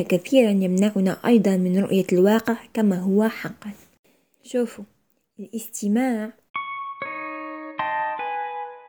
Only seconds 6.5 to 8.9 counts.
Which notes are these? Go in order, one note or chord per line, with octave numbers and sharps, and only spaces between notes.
C#6
D#4 C#5
D#5 G5 A5 C6
B4 G#5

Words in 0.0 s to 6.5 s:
كثيرا يمنعنا أيضا من رؤية الواقع كما هو حقا. شوفوا الاستماع